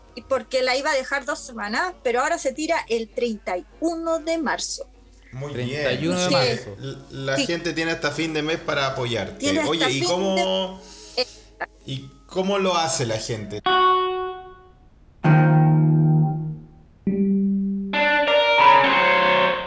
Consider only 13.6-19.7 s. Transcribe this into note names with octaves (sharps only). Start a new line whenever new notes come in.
F#4
D#2 D#3 F3
G3
D4
A#4 D5
C#3 A#5 B5
F#3 C5 C#7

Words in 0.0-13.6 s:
y porque la iba a dejar dos semanas, pero ahora se tira el 31 de marzo. Muy 31 bien. de marzo. La Sí. gente tiene hasta fin de mes para apoyarte. Tiene hasta Oye, ¿y cómo, ¿y cómo lo hace la gente?